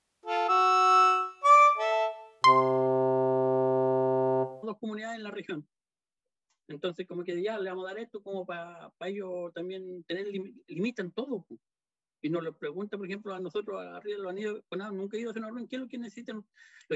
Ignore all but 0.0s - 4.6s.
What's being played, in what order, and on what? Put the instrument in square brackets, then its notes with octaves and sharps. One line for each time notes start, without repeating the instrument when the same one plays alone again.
[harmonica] F4 A4
F#4 E6
D5 D6
A4 E5
[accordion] C3 [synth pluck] C6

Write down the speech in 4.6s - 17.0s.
o dos comunidades en la región. Entonces, como que ya le vamos a dar esto como para, para ellos también tener, limitan todo. Y nos lo pregunta, por ejemplo, a nosotros, arriba de los anillos, nunca he ido a hacer una reunión, ¿qué es lo que necesitan? Lo